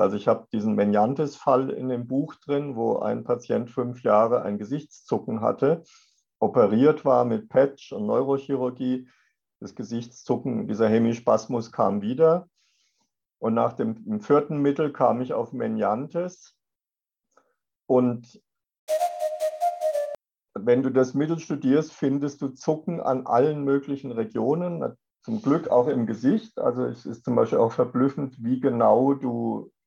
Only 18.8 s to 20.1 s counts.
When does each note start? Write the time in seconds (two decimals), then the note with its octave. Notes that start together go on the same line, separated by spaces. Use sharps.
18.89 D#5
19.00 F5
19.20 D#5
19.41 D#5
19.61 F5
19.82 D#5
19.93 D5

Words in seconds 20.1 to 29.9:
wenn du das Mittel studierst, findest du Zucken an allen möglichen Regionen, zum Glück auch im Gesicht. Also es ist zum Beispiel auch verblüffend, wie genau du